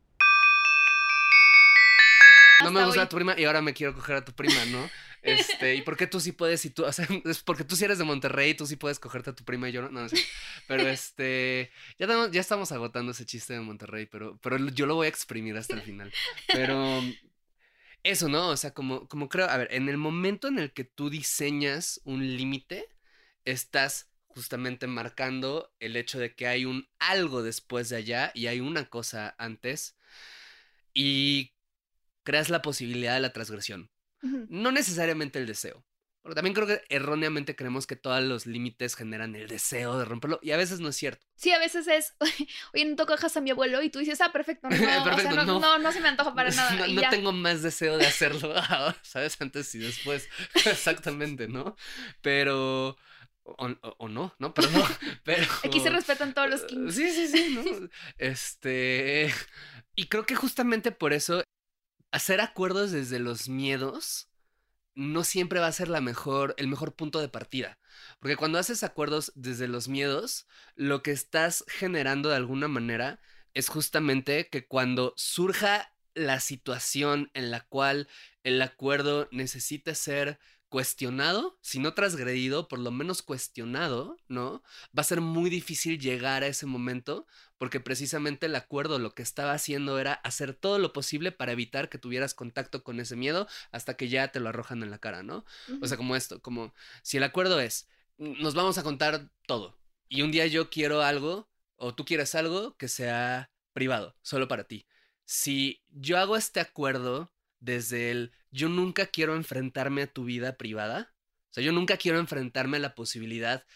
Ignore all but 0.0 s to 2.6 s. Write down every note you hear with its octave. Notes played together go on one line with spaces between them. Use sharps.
D6 G6 D#7
D#7
E7
D#7
D7
C#7
C#7
B6
A6
G#6
G#6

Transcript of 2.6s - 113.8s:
No hasta me gustaba hoy. tu prima y ahora me quiero coger a tu prima, ¿no? Este, ¿y por qué tú sí puedes y tú, o sea, es porque tú sí eres de Monterrey, tú sí puedes cogerte a tu prima y yo no, no, no sé. Pero este, ya, tenemos- ya estamos agotando ese chiste de Monterrey, pero, pero yo lo voy a exprimir hasta el final. Pero eso, ¿no? O sea, como, como creo, a ver, en el momento en el que tú diseñas un límite, estás justamente marcando el hecho de que hay un algo después de allá y hay una cosa antes y creas la posibilidad de la transgresión. No necesariamente el deseo. Porque también creo que erróneamente creemos que todos los límites generan el deseo de romperlo y a veces no es cierto. Sí, a veces es, oye, no tocajas a mi abuelo y tú dices, ah, perfecto, no, o sea, no, no. no, no se me antoja para nada. No, y no ya. tengo más deseo de hacerlo ahora, ¿sabes? Antes y después. Exactamente, ¿no? Pero. O, o- o no, ¿no? Pero no. Pero. Aquí se respetan todos los kinks. Sí, sí, sí, ¿no? Este. Y creo que justamente por eso hacer acuerdos desde los miedos no siempre va a ser la mejor, el mejor punto de partida. Porque cuando haces acuerdos desde los miedos, lo que estás generando de alguna manera es justamente que cuando surja la situación en la cual el acuerdo necesite ser cuestionado, si no transgredido, por lo menos cuestionado, ¿no? Va a ser muy difícil llegar a ese momento porque precisamente el acuerdo lo que estaba haciendo era hacer todo lo posible para evitar que tuvieras contacto con ese miedo hasta que ya te lo arrojan en la cara, ¿no? O sea, como esto, como si el acuerdo es, nos vamos a contar todo y un día yo quiero algo o tú quieres algo que sea privado, solo para ti. Si yo hago este acuerdo desde el yo nunca quiero enfrentarme a tu vida privada, o sea, yo nunca quiero enfrentarme a la posibilidad